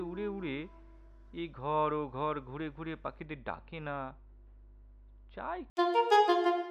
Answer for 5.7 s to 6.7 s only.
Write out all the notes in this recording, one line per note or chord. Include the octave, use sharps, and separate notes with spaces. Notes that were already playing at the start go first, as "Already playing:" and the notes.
F4
A#4
G#4
F4
F4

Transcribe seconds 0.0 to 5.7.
উড়ে উড়ে এই ঘর ও ঘর ঘুরে ঘুরে পাখিদের ডাকে না। চায়